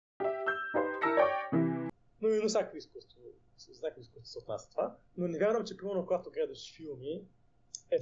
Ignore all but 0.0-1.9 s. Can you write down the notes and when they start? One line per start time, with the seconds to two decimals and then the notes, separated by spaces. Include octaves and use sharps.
0.20 G4 E5
0.46 E6 G6
0.74 D#4 G4 B4 C5
1.01 E4 A#4 A5 E6 A#6 C#7
1.17 C#5 D5 G5 C#6 D6
1.52 C3 E3 E4